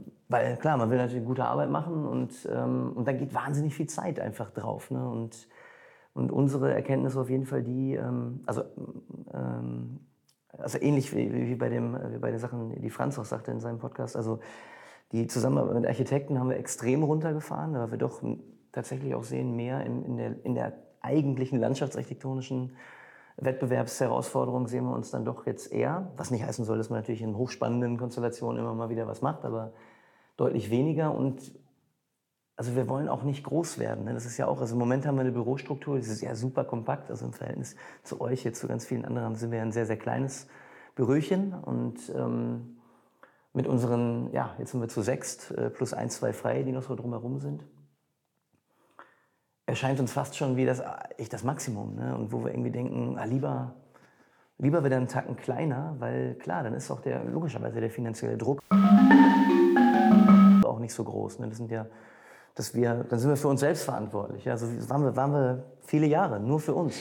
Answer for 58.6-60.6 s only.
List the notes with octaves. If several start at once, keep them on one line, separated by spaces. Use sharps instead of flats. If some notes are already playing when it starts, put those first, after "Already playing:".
G3
G#3
C4
C#4
C#4
F4
B3
A3
G3
G3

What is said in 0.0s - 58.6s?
weil klar, man will natürlich gute Arbeit machen und, ähm, und dann geht wahnsinnig viel Zeit einfach drauf. Ne? Und, und unsere Erkenntnis auf jeden Fall die, ähm, also ähm, also ähnlich wie, wie, bei dem, wie bei den Sachen, die Franz auch sagte in seinem Podcast. Also die Zusammenarbeit mit Architekten haben wir extrem runtergefahren, weil wir doch tatsächlich auch sehen, mehr in, in, der, in der eigentlichen landschaftsarchitektonischen Wettbewerbsherausforderung sehen wir uns dann doch jetzt eher. Was nicht heißen soll, dass man natürlich in hochspannenden Konstellationen immer mal wieder was macht, aber deutlich weniger. Und also wir wollen auch nicht groß werden. Ne? Das ist ja auch, also im Moment haben wir eine Bürostruktur, die ist ja super kompakt. Also im Verhältnis zu euch, jetzt zu ganz vielen anderen, sind wir ein sehr, sehr kleines Büröchen. Und ähm, mit unseren, ja, jetzt sind wir zu sechst, äh, plus ein, zwei Freie, die noch so drumherum sind. Erscheint uns fast schon wie das, echt das Maximum. Ne? Und wo wir irgendwie denken, ah, lieber, lieber wieder einen Tacken kleiner, weil klar, dann ist auch der, logischerweise der finanzielle Druck